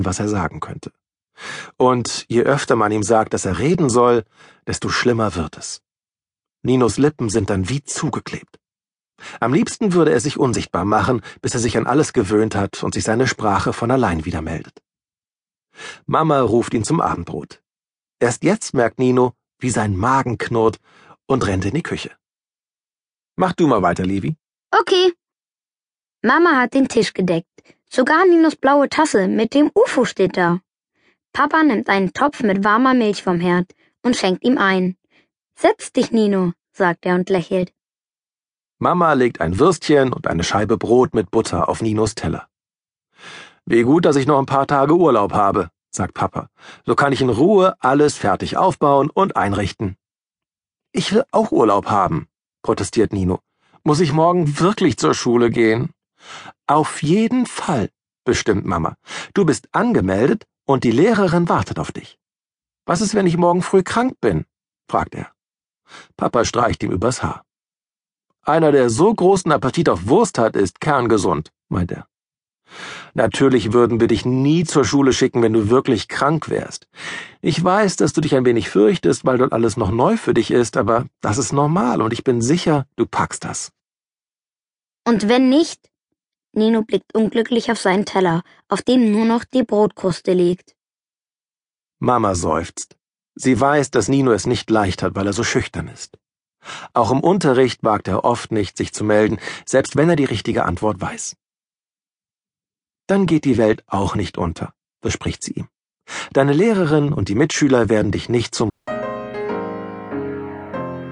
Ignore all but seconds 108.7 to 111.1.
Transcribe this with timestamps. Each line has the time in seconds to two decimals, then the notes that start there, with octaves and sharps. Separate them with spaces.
108.87 C2 A#2 G#3 D#5
109.03 C5
109.34 G#4
109.49 G#2 F#3 C4 D#4 A#4
110.11 F#2 C#3 G#3 D#4
110.73 F2 C3 F3 C5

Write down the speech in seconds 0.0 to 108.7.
was er sagen könnte. Und je öfter man ihm sagt, dass er reden soll, desto schlimmer wird es. Ninos Lippen sind dann wie zugeklebt. Am liebsten würde er sich unsichtbar machen, bis er sich an alles gewöhnt hat und sich seine Sprache von allein wieder meldet. Mama ruft ihn zum Abendbrot. Erst jetzt merkt Nino, wie sein Magen knurrt und rennt in die Küche. Mach du mal weiter, Levi. Okay. Mama hat den Tisch gedeckt. Sogar Ninos blaue Tasse mit dem UFO steht da. Papa nimmt einen Topf mit warmer Milch vom Herd und schenkt ihm ein. Setz dich, Nino, sagt er und lächelt. Mama legt ein Würstchen und eine Scheibe Brot mit Butter auf Ninos Teller. Wie gut, dass ich noch ein paar Tage Urlaub habe, sagt Papa. So kann ich in Ruhe alles fertig aufbauen und einrichten. Ich will auch Urlaub haben, protestiert Nino. Muss ich morgen wirklich zur Schule gehen? Auf jeden Fall, bestimmt Mama. Du bist angemeldet und die Lehrerin wartet auf dich. Was ist, wenn ich morgen früh krank bin? fragt er. Papa streicht ihm übers Haar. Einer, der so großen Appetit auf Wurst hat, ist kerngesund, meint er. Natürlich würden wir dich nie zur Schule schicken, wenn du wirklich krank wärst. Ich weiß, dass du dich ein wenig fürchtest, weil dort alles noch neu für dich ist, aber das ist normal und ich bin sicher, du packst das. Und wenn nicht? Nino blickt unglücklich auf seinen Teller, auf dem nur noch die Brotkruste liegt. Mama seufzt. Sie weiß, dass Nino es nicht leicht hat, weil er so schüchtern ist. Auch im Unterricht wagt er oft nicht, sich zu melden, selbst wenn er die richtige Antwort weiß. Dann geht die Welt auch nicht unter, verspricht sie ihm. Deine Lehrerin und die Mitschüler werden dich nicht zum